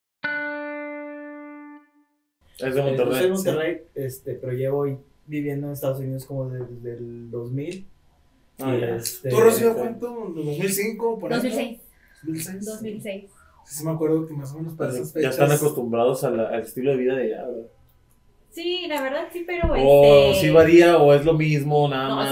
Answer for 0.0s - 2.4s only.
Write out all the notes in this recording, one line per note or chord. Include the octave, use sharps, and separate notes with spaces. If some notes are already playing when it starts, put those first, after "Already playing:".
D4 F#6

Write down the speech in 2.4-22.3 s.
Es de Eh, Yo soy de Monterrey, este, pero llevo viviendo en Estados Unidos como desde el 2000. Ah, este, ¿Tú, Rocío, cuánto? ¿2005? Por ahí? 2006. 2006. 2006. Sí, sí me acuerdo que más o menos para esas Ya están acostumbrados a la- al estilo de vida de allá, ¿verdad? Sí, la verdad sí, pero O este... sí varía, o es lo mismo, nada No, más.